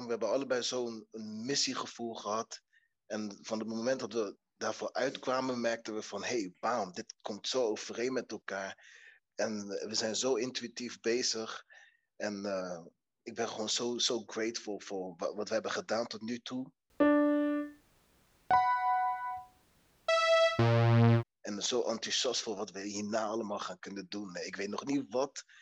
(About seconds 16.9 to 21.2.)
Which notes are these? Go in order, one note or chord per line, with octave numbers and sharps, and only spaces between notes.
D4
F#5 B5
E5
A#2